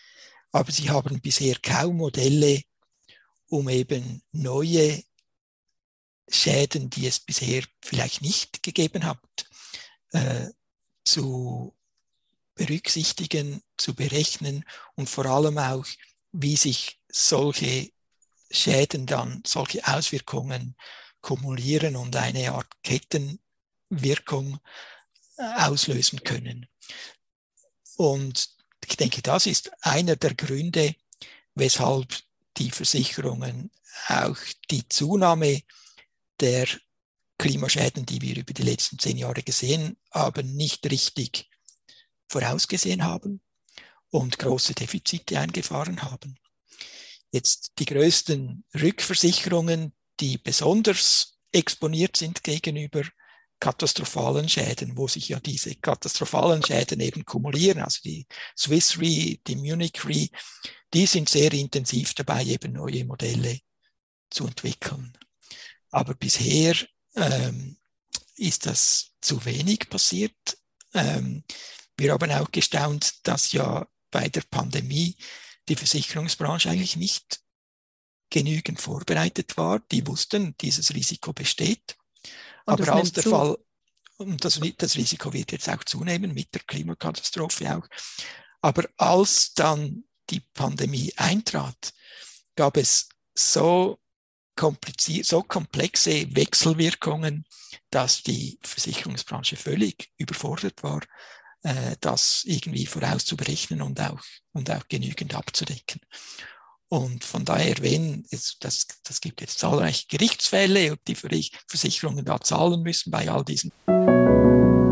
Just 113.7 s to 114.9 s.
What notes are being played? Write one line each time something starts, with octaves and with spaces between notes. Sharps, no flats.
F#3 E5
B2 C#5
C#2 B4
B2
F#3